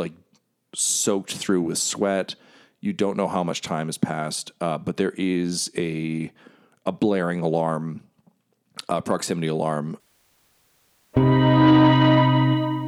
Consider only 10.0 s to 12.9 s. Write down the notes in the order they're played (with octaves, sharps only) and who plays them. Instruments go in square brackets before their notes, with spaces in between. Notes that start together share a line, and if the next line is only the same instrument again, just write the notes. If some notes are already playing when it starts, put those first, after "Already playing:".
[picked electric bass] C3 [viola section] D#4 B5